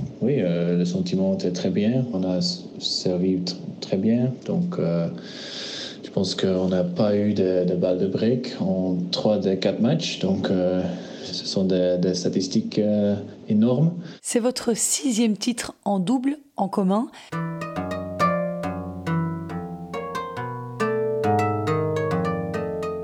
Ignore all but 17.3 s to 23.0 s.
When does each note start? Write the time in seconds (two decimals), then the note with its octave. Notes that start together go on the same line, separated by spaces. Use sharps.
17.32 E3 D5
17.61 D#5
17.76 F#2
17.91 D#5
18.19 F3 D5
18.63 F#2
19.07 E3
19.49 F2
19.94 A#3 C#5
20.15 C5
20.37 B2
20.80 A3 D5
21.24 G#2
21.39 E5
21.67 D#3 D#5
21.96 C#5
22.11 F2
22.25 D5
22.54 A3 D#5
22.83 D#5